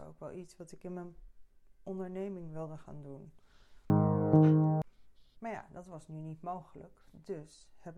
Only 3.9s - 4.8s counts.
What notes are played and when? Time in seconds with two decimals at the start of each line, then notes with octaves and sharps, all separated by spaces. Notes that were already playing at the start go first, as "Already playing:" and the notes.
Already playing: G#2 D#3
4.33 D#3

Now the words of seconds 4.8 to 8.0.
Maar ja, dat was nu niet mogelijk. Dus heb